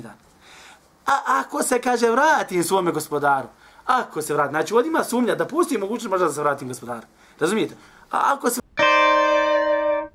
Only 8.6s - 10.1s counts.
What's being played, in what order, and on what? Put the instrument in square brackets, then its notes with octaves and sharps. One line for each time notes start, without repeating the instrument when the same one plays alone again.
[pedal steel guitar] D#4 C5 [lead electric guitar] D5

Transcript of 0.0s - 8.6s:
dan. A ako se kaže vratim svome gospodaru, ako se vratim, znači ovdje ima sumnja da pusti mogućnost možda da se vratim gospodaru. Razumijete? A ako se